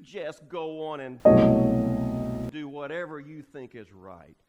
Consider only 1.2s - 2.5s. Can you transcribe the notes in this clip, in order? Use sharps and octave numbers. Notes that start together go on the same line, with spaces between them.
C2 B2 F#3 A3 C#5 D#5